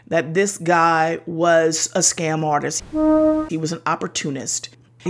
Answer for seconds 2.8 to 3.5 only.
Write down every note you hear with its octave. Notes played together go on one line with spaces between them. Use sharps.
D#4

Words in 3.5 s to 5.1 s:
He was an opportunist. He